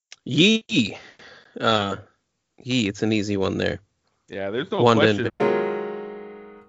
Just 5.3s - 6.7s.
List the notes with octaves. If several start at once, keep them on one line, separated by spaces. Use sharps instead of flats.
D#3 F#3 G#3 F4